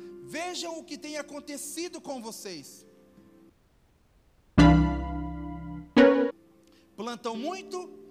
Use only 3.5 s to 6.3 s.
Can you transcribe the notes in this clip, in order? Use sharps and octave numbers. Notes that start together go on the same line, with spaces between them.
C2 E3 D4 F5 B5
B3 C#4 A#4 B4 C#5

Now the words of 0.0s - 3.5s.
Vejam o que tem acontecido com vocês.